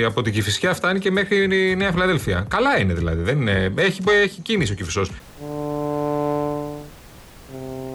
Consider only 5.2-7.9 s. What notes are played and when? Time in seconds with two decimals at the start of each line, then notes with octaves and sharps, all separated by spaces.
5.39 D3
7.50 C3